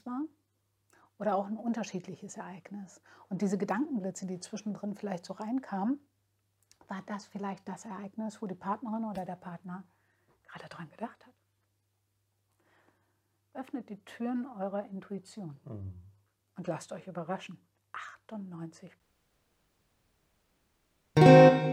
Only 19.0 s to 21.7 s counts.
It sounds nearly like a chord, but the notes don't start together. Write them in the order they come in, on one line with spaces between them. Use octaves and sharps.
D#3 F#4 C4